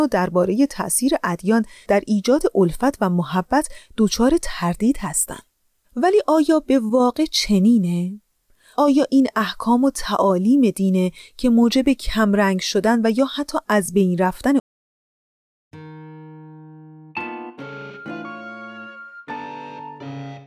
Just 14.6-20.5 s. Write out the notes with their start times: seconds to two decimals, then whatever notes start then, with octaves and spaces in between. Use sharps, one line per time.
15.73 D#3
17.17 A#3 B3 D#4 F4 A5
17.59 C#3 G3 C#4 G#4 A4 F6
18.06 A2 E3 D4 F4 B4
18.25 C#5 C#6
19.28 D3 B3 B4 D5 A5 A#5 A6
20.00 C#3 G#4 D5 F5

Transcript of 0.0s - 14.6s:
و درباره تأثیر ادیان در ایجاد الفت و محبت دچار تردید هستند. ولی آیا به واقع چنینه؟ آیا این احکام و تعالیم دینه که موجب کمرنگ شدن و یا حتی از بین رفتن